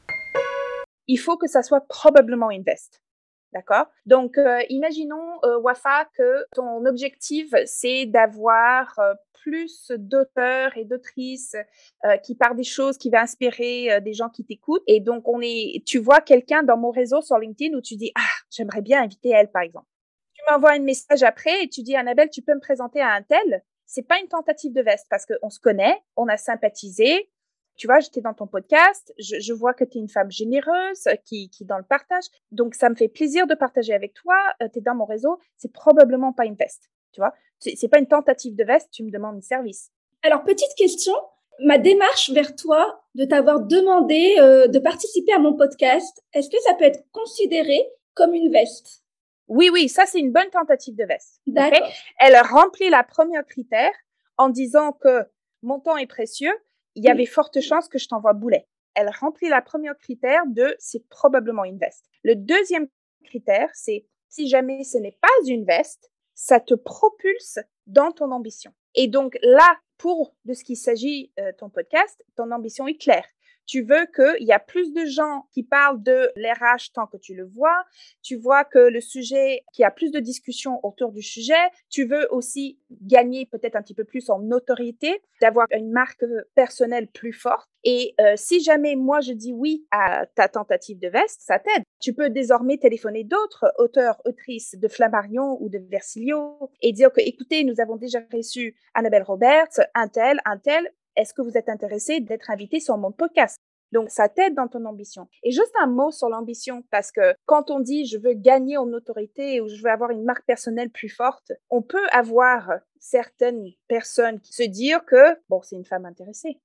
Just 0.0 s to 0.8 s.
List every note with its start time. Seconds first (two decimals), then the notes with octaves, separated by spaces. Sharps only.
0.09 C7
0.35 B4 C#5